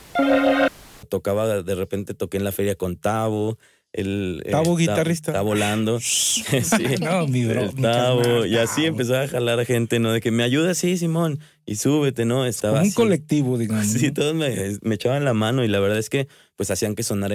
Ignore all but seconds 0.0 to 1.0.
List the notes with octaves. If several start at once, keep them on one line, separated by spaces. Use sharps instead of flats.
C#4 C5 D#5 F5 F#5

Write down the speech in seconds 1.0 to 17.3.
tocaba, de repente toqué en la feria con Tavo. El, eh, Tavo, Ta- guitarrista. Está volando. sí. No, mi bro. El mi Y así empezó a jalar a gente, ¿no? De que me ayuda, sí, Simón, y súbete, ¿no? Estaba Como un así. colectivo, digamos. Sí, ¿no? todos me, me echaban la mano y la verdad es que pues hacían que sonara